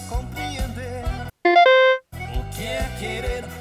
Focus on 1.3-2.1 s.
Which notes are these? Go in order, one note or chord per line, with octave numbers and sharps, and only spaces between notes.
F4
F5
C5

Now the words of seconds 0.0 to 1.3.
compreender.